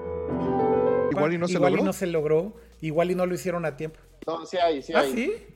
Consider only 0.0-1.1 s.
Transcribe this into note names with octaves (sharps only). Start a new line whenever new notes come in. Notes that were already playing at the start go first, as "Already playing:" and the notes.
Already playing: E2 F3 A4 B4
C3 F3 B3 D4
G4
A4
B4
C5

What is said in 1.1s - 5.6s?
Igual y no, se, logró? no se logró. Igual y no lo hicieron a tiempo. No, sí hay, sí ¿Ah, sí?